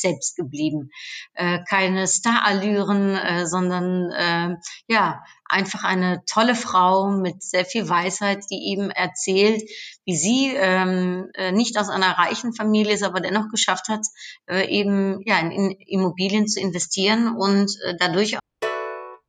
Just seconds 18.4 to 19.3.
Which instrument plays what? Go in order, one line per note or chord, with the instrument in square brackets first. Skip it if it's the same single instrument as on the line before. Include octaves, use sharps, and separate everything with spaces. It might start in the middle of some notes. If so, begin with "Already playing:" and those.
[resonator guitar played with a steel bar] F#4 A4 B4 D5 E5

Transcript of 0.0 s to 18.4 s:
selbst geblieben. Äh, keine Starallüren, äh, sondern äh, ja, einfach eine tolle Frau mit sehr viel Weisheit, die eben erzählt, wie sie ähm, äh, nicht aus einer reichen Familie ist, aber dennoch geschafft hat, äh, eben ja in, Immobilien zu investieren und äh, dadurch